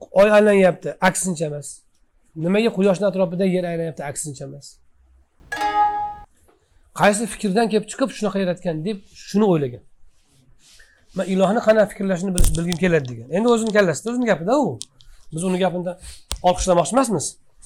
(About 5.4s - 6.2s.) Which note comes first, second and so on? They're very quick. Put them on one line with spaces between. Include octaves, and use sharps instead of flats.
G#5 D#4 G#4